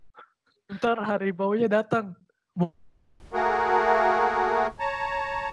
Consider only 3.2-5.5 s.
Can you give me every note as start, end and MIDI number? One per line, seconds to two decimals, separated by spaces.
3.33 4.67 57
3.33 4.67 58
3.33 4.67 66
3.33 4.67 68
3.33 4.67 70
4.79 5.49 73
4.79 5.49 81
4.79 5.49 82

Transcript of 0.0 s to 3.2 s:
ntar harimau-nya datang. Mau,